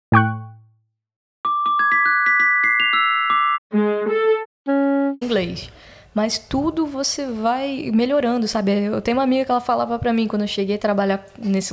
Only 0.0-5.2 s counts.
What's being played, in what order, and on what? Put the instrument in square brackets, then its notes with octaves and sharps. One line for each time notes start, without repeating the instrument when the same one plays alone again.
[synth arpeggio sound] A2 G5 C#6 F#6
[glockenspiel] D6
D6
G#6
B6
F#6
B6
B6
C7
F7
E6
D6
[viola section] G#3
A4
[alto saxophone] C#4